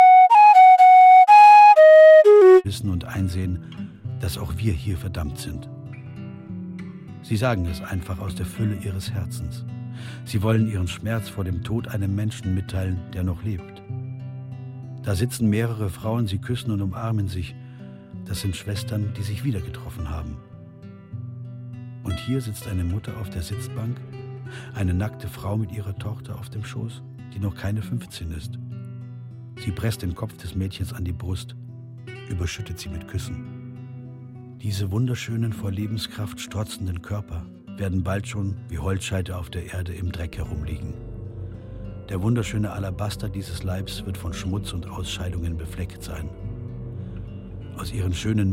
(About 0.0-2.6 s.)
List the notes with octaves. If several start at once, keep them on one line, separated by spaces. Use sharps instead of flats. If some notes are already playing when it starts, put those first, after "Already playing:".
Already playing: F#5
A#5
G#5
F#5
F#5
G#5
D#5
G#4
F#4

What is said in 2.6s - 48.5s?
wissen und einsehen, dass auch wir hier verdammt sind. Sie sagen es einfach aus der Fülle ihres Herzens. Sie wollen ihren Schmerz vor dem Tod einem Menschen mitteilen, der noch lebt. Da sitzen mehrere Frauen, sie küssen und umarmen sich. Das sind Schwestern, die sich wieder getroffen haben. Und hier sitzt eine Mutter auf der Sitzbank, eine nackte Frau mit ihrer Tochter auf dem Schoß, die noch keine 15 ist. Sie presst den Kopf des Mädchens an die Brust, überschüttet sie mit Küssen. Diese wunderschönen, vor Lebenskraft strotzenden Körper werden bald schon wie Holzscheite auf der Erde im Dreck herumliegen. Der wunderschöne Alabaster dieses Leibs wird von Schmutz und Ausscheidungen befleckt sein. Aus ihren schönen